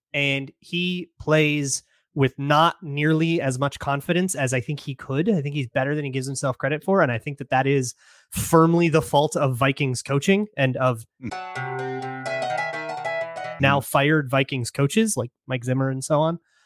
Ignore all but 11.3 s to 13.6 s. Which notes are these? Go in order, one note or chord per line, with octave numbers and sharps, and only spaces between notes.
F#3 F#5 A5
C3
C4
C3
D#3 E5 G#5
D#5 F#5
D#3
E5 G#5
D#3 E5 G#5
F#5 A5
D#3
E5 G#5
E3
D#5 F#5
E3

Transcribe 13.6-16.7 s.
now fired Vikings coaches like Mike Zimmer and so on.